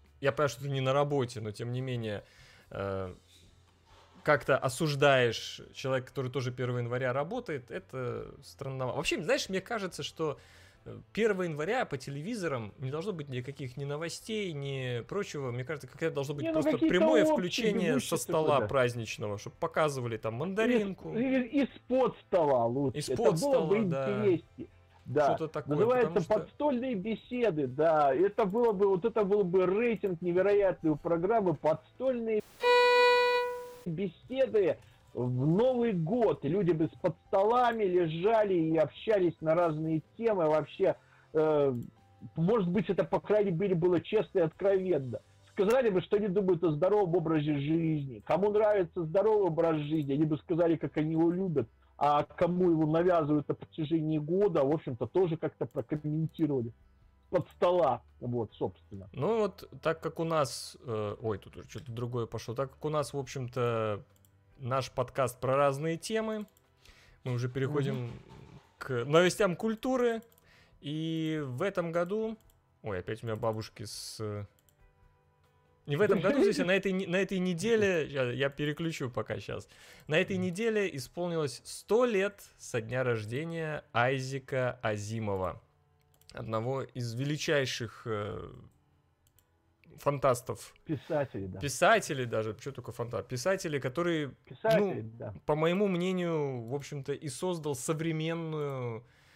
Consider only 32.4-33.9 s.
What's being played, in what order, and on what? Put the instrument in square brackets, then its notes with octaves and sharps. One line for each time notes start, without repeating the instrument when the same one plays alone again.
[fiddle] B4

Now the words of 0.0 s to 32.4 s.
я понимаю, что ты не на работе, но тем не менее э, как-то осуждаешь человека, который тоже 1 января работает, это странно. Вообще, знаешь, мне кажется, что 1 января по телевизорам не должно быть никаких ни новостей, ни прочего. Мне кажется, какое-то должно быть не, ну, просто прямое включение со стола да. праздничного, чтобы показывали там мандаринку. Из-под стола лучше. Из-под стола, было бы да. интереснее. Да, Что-то такое, называется что... подстольные беседы, да, это было бы, вот это был бы рейтинг невероятной у программы подстольные